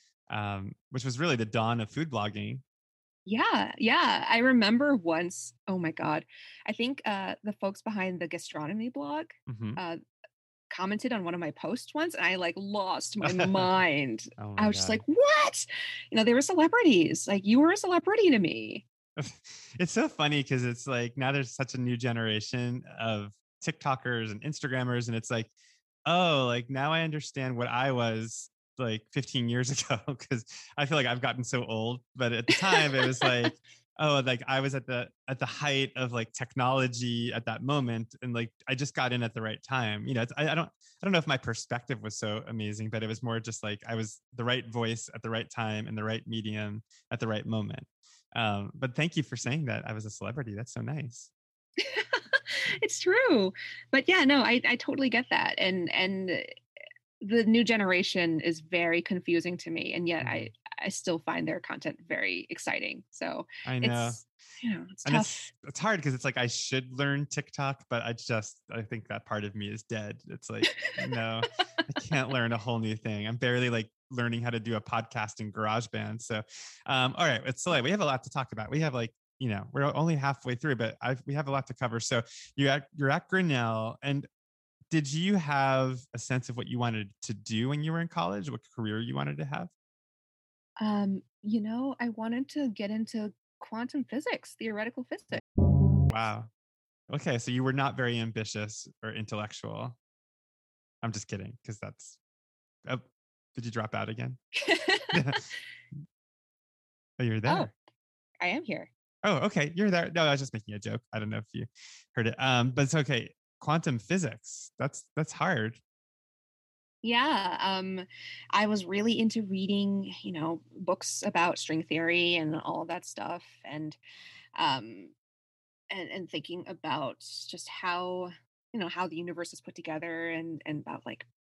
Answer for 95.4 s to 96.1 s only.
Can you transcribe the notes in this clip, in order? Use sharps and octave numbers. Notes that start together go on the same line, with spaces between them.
F2 C#3 G3
G3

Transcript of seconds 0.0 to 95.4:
um, which was really the dawn of food blogging. Yeah, yeah. I remember once, oh my God. I think uh the folks behind the gastronomy blog Mhm. uh commented on one of my posts once and I like lost my mind. Oh I my was just like, what? You know, they were celebrities. Like you were a celebrity to me. it's so funny because it's like now there's such a new generation of TikTokers and Instagrammers, and it's like, oh, like now I understand what I was like 15 years ago because I feel like I've gotten so old. But at the time, it was like, oh, like I was at the at the height of like technology at that moment, and like I just got in at the right time. You know, it's, I, I don't I don't know if my perspective was so amazing, but it was more just like I was the right voice at the right time in the right medium at the right moment. Um, but thank you for saying that I was a celebrity. That's so nice. it's true. But yeah, no, I, I totally get that. And and the new generation is very confusing to me. And yet I I still find their content very exciting. So I know. it's you know, it's and tough. it's it's hard because it's like I should learn TikTok, but I just I think that part of me is dead. It's like no, I can't learn a whole new thing. I'm barely like learning how to do a podcast in GarageBand. So, um, all right, it's late. We have a lot to talk about. We have like you know we're only halfway through, but I've, we have a lot to cover. So you at you're at Grinnell, and did you have a sense of what you wanted to do when you were in college? What career you wanted to have? Um, you know, I wanted to get into quantum physics, theoretical physics.